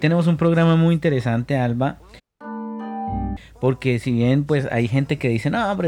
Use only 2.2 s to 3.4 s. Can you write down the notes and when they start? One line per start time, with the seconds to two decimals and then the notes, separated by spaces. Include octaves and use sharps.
2.41 A3 D4 A#4 B5
2.79 D5 D#5 G5
3.07 B1 G2 G#3 B3 D4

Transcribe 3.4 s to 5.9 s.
porque si bien pues hay gente que dice, no, pero